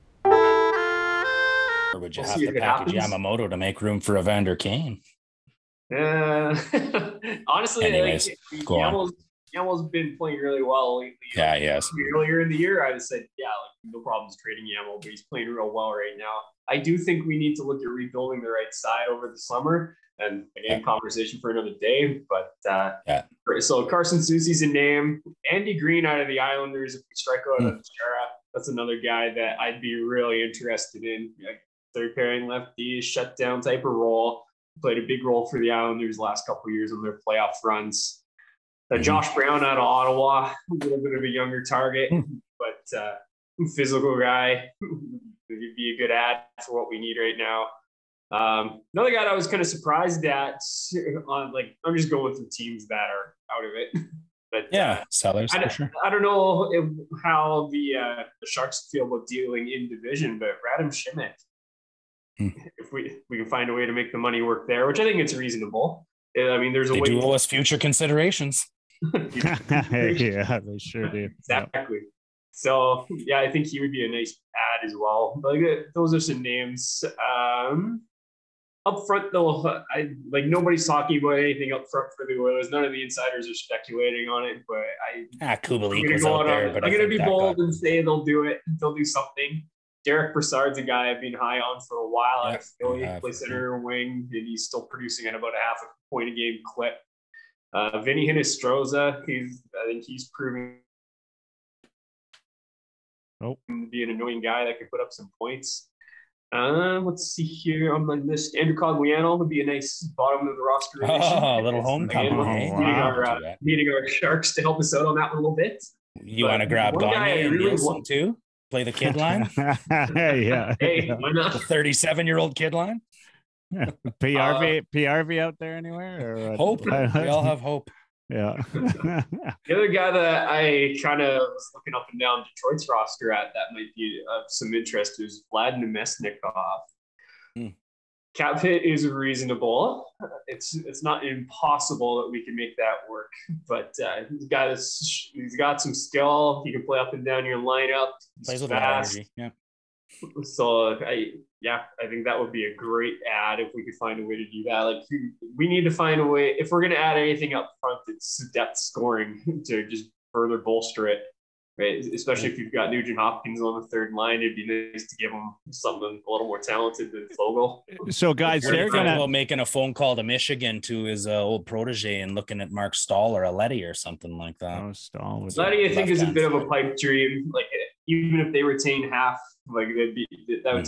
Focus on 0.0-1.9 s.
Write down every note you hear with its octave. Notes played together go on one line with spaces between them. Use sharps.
G4
E4 A4
G4
F4
C5
A#4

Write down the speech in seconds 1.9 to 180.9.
Or would you we'll have to package happens. Yamamoto to make room for Evander Kane? Uh, honestly, Anyways, like, go on. Yamal's, Yamal's been playing really well lately. Yeah, yes. Earlier in the year, I would say, yeah, like no problems trading Yamal, but he's playing real well right now. I do think we need to look at rebuilding the right side over the summer. And again, Yeah. conversation for another day. But uh, Yeah. so Carson Soucy's a name. Andy Greene out of the Islanders, if we strike out Hmm. of Chara, that's another guy that I'd be really interested in. Like, third pairing lefty, shutdown type of role. Played a big role for the Islanders last couple of years on their playoff runs. Uh, Mhm. Josh Brown out of Ottawa, a little bit of a younger target, but uh, physical guy. He'd be a good ad for what we need right now. Um, another guy that I was kind of surprised at on like I'm just going through teams that are out of it. But Yeah, sellers I for don't, sure. I don't know if, how the uh, the Sharks feel about dealing in division, but Radim Simek, Hmm. if we we can find a way to make the money work there, which I think it's reasonable. I mean, there's a They way. do owe us future considerations. yeah, they sure do. Yeah. Exactly. So yeah, I think he would be a nice ad as well. But like, those are some names. Um, up front though, I like nobody's talking about anything up front for the Oilers. None of the insiders are speculating on it, but I Ah, Kubalik was out there, on, but I'm gonna be bold and say they'll do it. They'll do something. Derek Brassard's a guy I've been high on for a while. Feel you he plays center wing, and he's still producing at about a half a point a game clip. Uh, Vinny Hinostroza, he's I think he's proving Oh. be an annoying guy that can put up some points. Uh, let's see here on my list. Andrew Cogliano would be a nice bottom of the roster. addition. Oh, a little Again, homecoming. Oh, hey? wow. Meeting, our, uh, too meeting our Sharks to help us out on that one a little bit. You want to grab one guy Gagne and really Nielsen want- too? Play the kid line, yeah. Hey, why not? the 37 year old kid line. PRV, PRV out there anywhere? Or? Hope. we all have hope. Yeah. The other guy that I kind of was looking up and down Detroit's roster at that might be of some interest is Vlad Namestnikov. Hmm. Cap hit is reasonable. It's it's not impossible that we can make that work, but uh, he's got his, he's got some skill. He can play up and down your lineup. He's Plays with a lot of fast. energy. Yeah. So I yeah, I think that would be a great ad if we could find a way to do that. Like we need to find a way if we're gonna add anything up front, it's depth scoring to just further bolster it. Right, especially if you've got Nugent Hopkins on the third line, it'd be nice to give him something a little more talented than Foegele. so, guys, they're gonna. making a phone call to Michigan to his uh, old protege and looking at Marc Staal or a Leddy or something like that? Oh, Staal with Leddy, I think, is a bit of a pipe dream. Like even if they retain half, like that'd be that would Mhm.